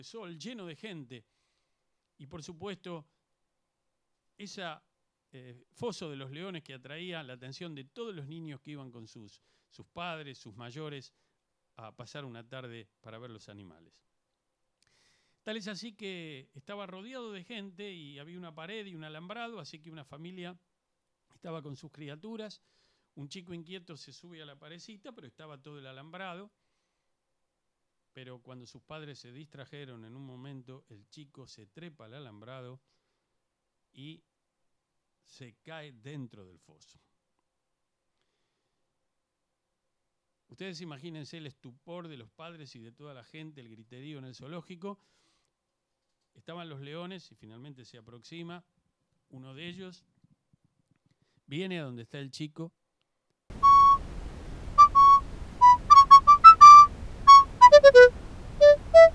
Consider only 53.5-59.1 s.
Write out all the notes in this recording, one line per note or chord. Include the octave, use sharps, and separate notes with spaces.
C#6
D6
C#6
B5
D6
C#6
C#6
D6
E6
D6
C#6
B5
D5
C#5
B4
D5
E5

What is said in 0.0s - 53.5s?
sol, lleno de gente y por supuesto, ese eh, foso de los leones que atraía la atención de todos los niños que iban con sus, sus padres, sus mayores, a pasar una tarde para ver los animales. Tal es así que estaba rodeado de gente y había una pared y un alambrado, así que una familia estaba con sus criaturas. Un chico inquieto se sube a la parecita, pero estaba todo el alambrado pero cuando sus padres se distrajeron en un momento, el chico se trepa al alambrado y se cae dentro del foso. Ustedes imagínense el estupor de los padres y de toda la gente, el griterío en el zoológico. Estaban los leones y finalmente se aproxima uno de ellos, viene a donde está el chico